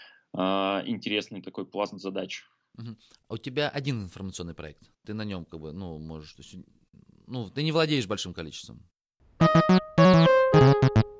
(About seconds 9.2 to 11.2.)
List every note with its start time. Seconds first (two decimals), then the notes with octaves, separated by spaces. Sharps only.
9.41 E3 D#5
9.55 E3
9.69 F#3
9.98 E3 C#5
10.05 F#3
10.14 E3
10.25 C5
10.53 D#3 G#4
10.61 C3
10.67 C#3
10.82 C3
10.96 A2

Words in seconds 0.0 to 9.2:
э, интересный такой пласт задач. А у тебя один информационный проект, ты на нем как бы, ну, можешь, ну, ты не владеешь большим количеством.